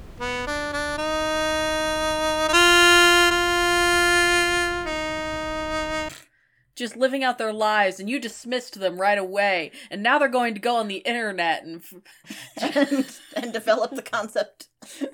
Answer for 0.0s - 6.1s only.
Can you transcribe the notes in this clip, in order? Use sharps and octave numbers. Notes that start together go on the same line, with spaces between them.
B3
D4
D4
D#4
D#4
F4
F4
D#4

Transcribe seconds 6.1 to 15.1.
Just living out their lives, and you dismissed them right away, and now they're going to go on the internet and f- and, and develop the concept